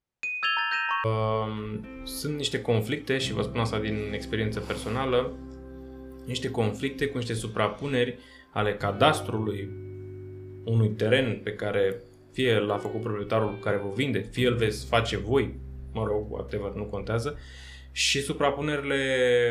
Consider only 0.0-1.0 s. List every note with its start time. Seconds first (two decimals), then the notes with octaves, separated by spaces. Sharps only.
0.23 D#7
0.43 E6 G#6 A6 F7 G7
0.57 A#5 G6 A6
0.71 G6 A#6 D#7 E7
0.89 A#5 C#6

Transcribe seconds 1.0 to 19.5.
sunt niște conflicte și vă spun asta din experiență personală, niște conflicte cu niște suprapuneri ale cadastrului unui teren pe care fie l-a făcut proprietarul care vă vinde, fie îl veți face voi, mă rog, whatever, nu contează, și suprapunerile